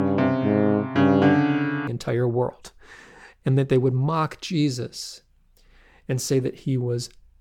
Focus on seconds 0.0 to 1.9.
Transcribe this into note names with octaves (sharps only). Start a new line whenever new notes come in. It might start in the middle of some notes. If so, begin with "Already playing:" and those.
Already playing: G2 C#3
C3
G#2
G2 C#3
D3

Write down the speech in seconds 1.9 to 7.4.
entire world, and that they would mock Jesus and say that he was